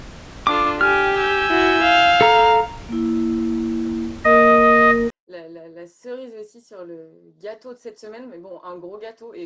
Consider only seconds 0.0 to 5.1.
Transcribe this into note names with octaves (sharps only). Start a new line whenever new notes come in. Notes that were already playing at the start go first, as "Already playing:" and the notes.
D4 F4 A4 D6
G4 G5 G#5 F6
G#5 E6 G6
E4 F#4
F5
A4 A#5
A#3 E4
A#3 A#4 D#5